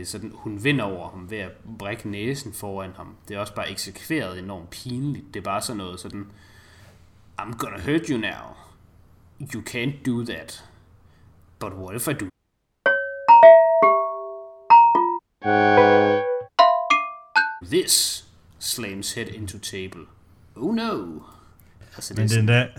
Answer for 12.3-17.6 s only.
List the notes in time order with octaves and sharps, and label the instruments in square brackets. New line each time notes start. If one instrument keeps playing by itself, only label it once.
[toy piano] C#5
A#5
E5
G4
A#5
F4
[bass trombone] G#2 [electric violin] C#5 G5 [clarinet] F#5
[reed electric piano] B4
[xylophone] E5 F5 B5 C6
D6 C7 D#7
A5 F#6 G6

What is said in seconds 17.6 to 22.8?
this? Slams head into table. Oh no. Altså, Men det er, sådan- endda,